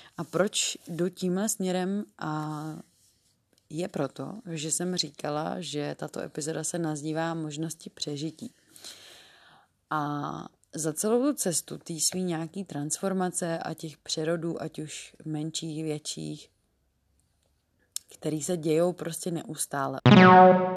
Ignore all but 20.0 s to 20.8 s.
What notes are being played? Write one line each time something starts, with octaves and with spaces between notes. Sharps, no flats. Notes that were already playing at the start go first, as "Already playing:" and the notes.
B2
G#3
F#3